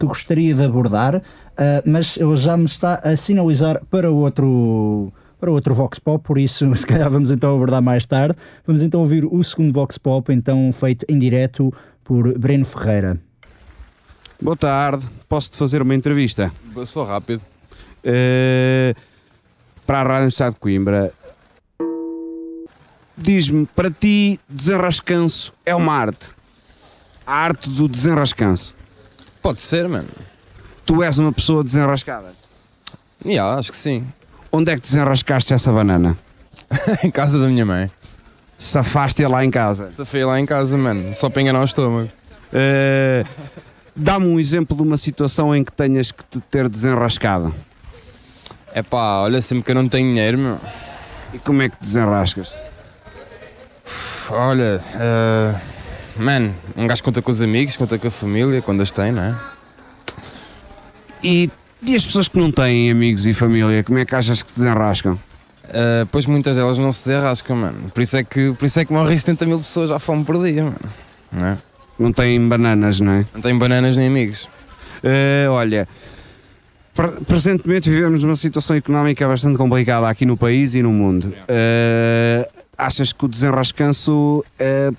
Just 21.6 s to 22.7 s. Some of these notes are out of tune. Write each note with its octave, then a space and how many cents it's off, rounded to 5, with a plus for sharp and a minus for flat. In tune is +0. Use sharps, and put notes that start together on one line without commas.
E4 +0 A#4 +30